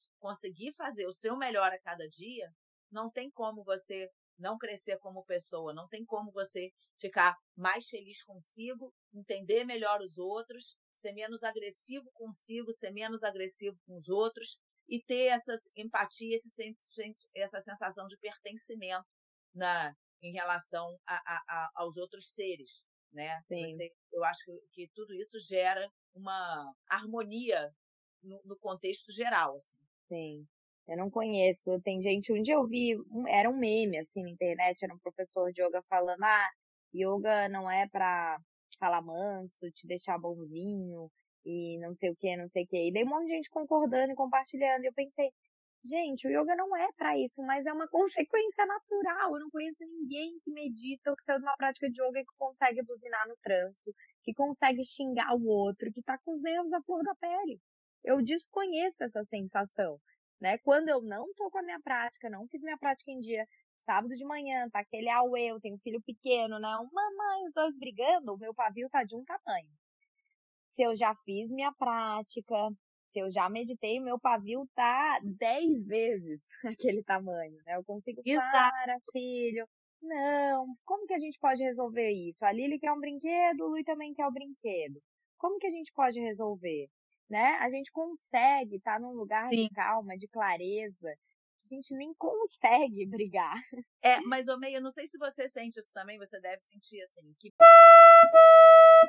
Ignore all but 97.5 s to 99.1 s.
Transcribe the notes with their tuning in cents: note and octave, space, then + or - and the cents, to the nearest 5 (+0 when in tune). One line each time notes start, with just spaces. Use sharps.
E5 +25
E5 -20